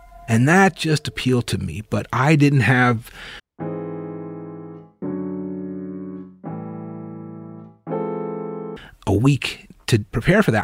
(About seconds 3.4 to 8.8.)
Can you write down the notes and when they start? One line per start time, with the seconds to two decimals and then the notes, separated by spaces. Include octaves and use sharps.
3.59 G#2 E3 G#3 C4 D#4
5.02 F#2 D3 F#3
6.44 A2 E3 G3
7.87 E3 G#3 C4 F4 A4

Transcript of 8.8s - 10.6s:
a week to prepare for that.